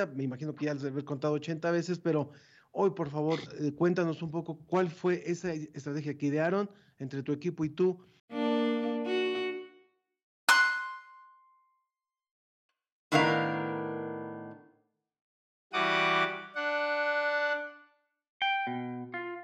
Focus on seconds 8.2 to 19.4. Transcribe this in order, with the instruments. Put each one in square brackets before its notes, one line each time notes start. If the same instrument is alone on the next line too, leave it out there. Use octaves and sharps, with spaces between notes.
[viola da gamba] A#3 D4
F#4
[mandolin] C6 F#6
[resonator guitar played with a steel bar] A2 D#3 B3 D4 A#4 F5
[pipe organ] E3 G3 F#4 F#5 D6 D#6
D4 F#5
[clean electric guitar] G5
B2
F4